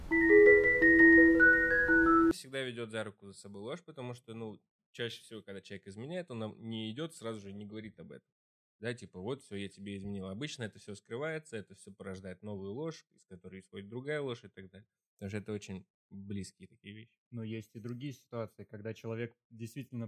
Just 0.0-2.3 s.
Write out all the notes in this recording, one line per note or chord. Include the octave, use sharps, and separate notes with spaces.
E4 B6
A#6
G#4 B6
B4 B6
B4 B6
E4 A#6
E4 A#6
A#6
B4
B4 F#6
B4 A#6
B4 G#6
E4 F#6
E4 E6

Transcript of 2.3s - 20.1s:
всегда ведет за руку за собой ложь, потому что, ну, чаще всего, когда человек изменяет, он не идет сразу же, не говорит об этом. Да, типа, вот, все, я тебе изменил. Обычно это все скрывается, это все порождает новую ложь, из которой исходит другая ложь и так далее. Потому что это очень близкие такие вещи. Но есть и другие ситуации, когда человек действительно